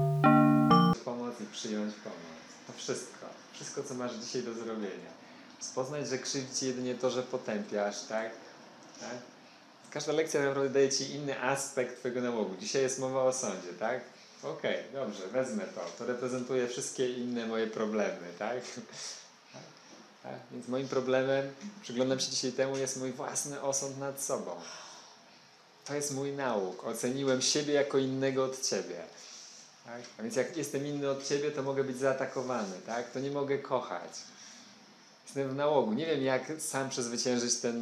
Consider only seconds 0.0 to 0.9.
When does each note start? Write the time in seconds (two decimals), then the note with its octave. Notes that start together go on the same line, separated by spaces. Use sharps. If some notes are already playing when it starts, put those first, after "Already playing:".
Already playing: D3
0.24 A#3 D4
0.70 F3 D6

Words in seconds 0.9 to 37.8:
pomoc i przyjąć pomoc. To wszystko. Wszystko, co masz dzisiaj do zrobienia. Spoznać, że krzywdzi jedynie to, że potępiasz, tak? Tak? Każda lekcja naprawdę daje ci inny aspekt twojego nałogu. Dzisiaj jest mowa o sądzie, tak? Okej, dobrze, wezmę to. To reprezentuje wszystkie inne moje problemy, tak? tak? Więc moim problemem, przyglądam się dzisiaj temu, jest mój własny osąd nad sobą. To jest mój nauk. Oceniłem siebie jako innego od ciebie. Tak? A więc jak jestem inny od ciebie, to mogę być zaatakowany, tak? To nie mogę kochać. Jestem w nałogu. Nie wiem, jak sam przezwyciężyć ten